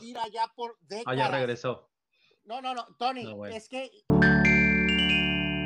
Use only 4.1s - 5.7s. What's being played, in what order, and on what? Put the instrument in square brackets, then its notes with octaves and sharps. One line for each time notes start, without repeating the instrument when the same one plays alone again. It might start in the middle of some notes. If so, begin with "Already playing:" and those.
Already playing: [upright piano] D2 D3 F#3 A3
[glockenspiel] G6 A6
C7 D7
F7
F#7
D#7 F7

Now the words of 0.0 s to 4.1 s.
Ya por ah, ya regresó. No, no, no, Tony, es que